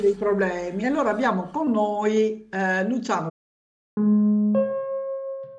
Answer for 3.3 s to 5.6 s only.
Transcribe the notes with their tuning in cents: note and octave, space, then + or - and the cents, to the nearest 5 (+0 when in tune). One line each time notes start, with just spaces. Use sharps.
G#3 +15
C#5 -45